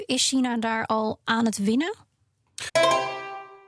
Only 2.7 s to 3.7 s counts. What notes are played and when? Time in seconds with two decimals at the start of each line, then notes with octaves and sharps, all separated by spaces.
2.75 E4
2.83 C5
2.91 G4